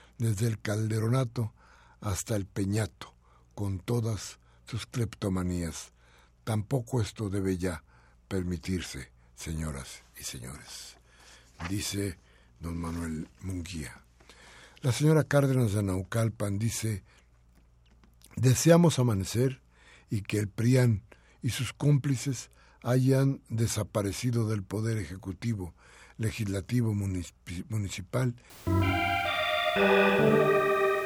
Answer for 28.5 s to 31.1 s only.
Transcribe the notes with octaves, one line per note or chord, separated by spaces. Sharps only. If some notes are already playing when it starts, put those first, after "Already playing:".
F#2 E4
F5 G5
D#5 F5 D6
G3 G4 B4 D#5 G#5 A5
D3 A3
G4 D#5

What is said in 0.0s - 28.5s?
desde el calderonato hasta el peñato, con todas sus cleptomanías. Tampoco esto debe ya permitirse, señoras y señores, dice don Manuel Munguía. La señora Cárdenas de Naucalpan dice, deseamos amanecer y que el PRIAN y sus cómplices hayan desaparecido del Poder Ejecutivo. Legislativo, municipal